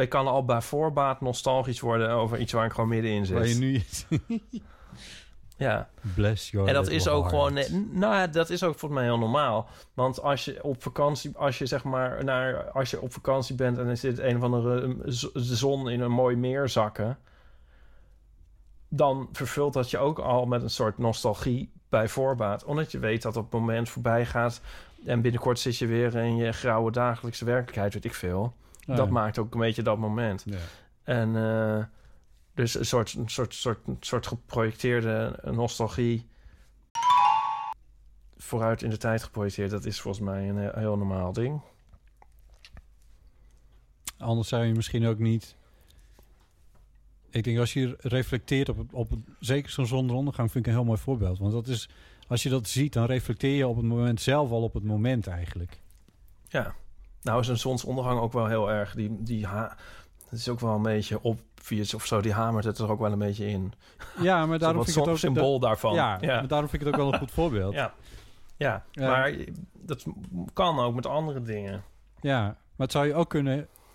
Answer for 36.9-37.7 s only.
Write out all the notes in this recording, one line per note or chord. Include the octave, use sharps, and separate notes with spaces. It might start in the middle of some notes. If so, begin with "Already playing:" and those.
A#5
B5
C#6
G#5
A5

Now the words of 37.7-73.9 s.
vooruit in de tijd geprojecteerd. Dat is volgens mij een heel, heel normaal ding. Anders zou je misschien ook niet... Ik denk als je reflecteert op, het, op het, zeker zo'n zonsondergang vind ik een heel mooi voorbeeld. Want dat is, als je dat ziet, dan reflecteer je op het moment zelf al op het moment eigenlijk. Ja. Nou is een zonsondergang ook wel heel erg. Die, die ha het is ook wel een beetje obvious of zo. Die hamert het er ook wel een beetje in. Ja, maar daarom vind ik het ook... symbool daarvan. Ja, ja. maar daarom vind ik het ook wel een goed voorbeeld. Ja. Ja, Ja. maar dat kan ook met andere dingen. Ja, maar het zou je ook kunnen